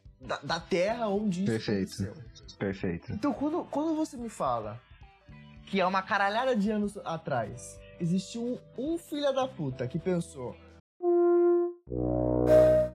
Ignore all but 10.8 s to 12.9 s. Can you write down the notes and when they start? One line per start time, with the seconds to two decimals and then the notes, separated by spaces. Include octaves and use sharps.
11.03 F4
11.89 B1
12.48 D#5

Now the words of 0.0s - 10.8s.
da, da Terra onde isso Perfeito. aconteceu. Perfeito. Então, quando, quando você me fala que há uma caralhada de anos atrás existiu um, um filho da puta que pensou